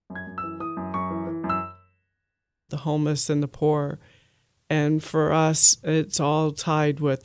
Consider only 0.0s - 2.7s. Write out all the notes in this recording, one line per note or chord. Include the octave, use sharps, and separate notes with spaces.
F#2
G#6
F#2
E6
E3
E3 D#6
F#2
F#2 C#6
E3
E3
F#2
E6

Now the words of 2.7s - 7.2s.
the homeless and the poor. And for us, it's all tied with